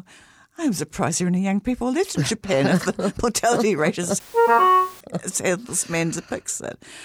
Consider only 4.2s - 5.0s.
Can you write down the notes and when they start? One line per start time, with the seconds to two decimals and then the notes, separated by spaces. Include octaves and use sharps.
4.36 A#4
4.47 A#3
4.59 F#4